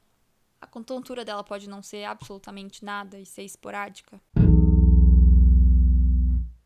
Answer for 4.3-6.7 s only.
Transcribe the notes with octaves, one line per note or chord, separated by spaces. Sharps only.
B1 E2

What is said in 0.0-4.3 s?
A tontura dela pode não ser absolutamente nada e ser esporádica?